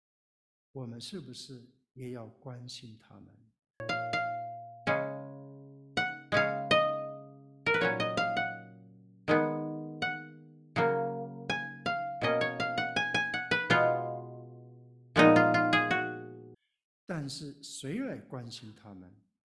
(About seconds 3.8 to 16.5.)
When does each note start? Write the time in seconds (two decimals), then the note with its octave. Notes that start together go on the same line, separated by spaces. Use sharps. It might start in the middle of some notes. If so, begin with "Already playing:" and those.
Already playing: A#2 C#5
3.89 F5
4.13 F5
4.87 C#3 G#3 C#4
5.97 F#5
6.32 C#3 G#3 C#4 F5
6.71 D#5
7.66 A#4
7.74 B4
7.81 A#2 F#3 C#4 C#5
8.00 D#5
8.17 F5
8.37 F#5
9.28 D#3 G#3 B3
10.02 F#5
10.76 C#3 F#3 A#3
11.50 G#5
11.86 F5
12.21 B2 A#3 C#4 D#5
12.41 C#5
12.60 F5
12.78 F#5
12.96 G#5
13.14 G#5
13.34 F#5
13.51 B4
13.70 B2 G#3 B3 F4
15.16 A#2 F3 G#3 B3 D#4
15.36 F4
15.54 F4
15.73 G#4
15.91 F#4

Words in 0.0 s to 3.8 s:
我们是不是？也要关心他们，